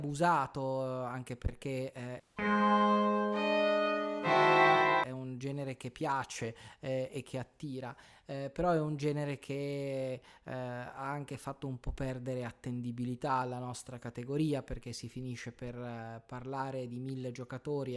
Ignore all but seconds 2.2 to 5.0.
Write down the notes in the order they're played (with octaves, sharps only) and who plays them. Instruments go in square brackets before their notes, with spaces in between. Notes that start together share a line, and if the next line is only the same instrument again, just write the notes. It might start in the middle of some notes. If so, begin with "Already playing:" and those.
[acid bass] G#3 [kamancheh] C5
[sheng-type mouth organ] D4 [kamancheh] D#5
[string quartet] D#3 G5 A5 [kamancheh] E4 F#4 [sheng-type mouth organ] C5 E5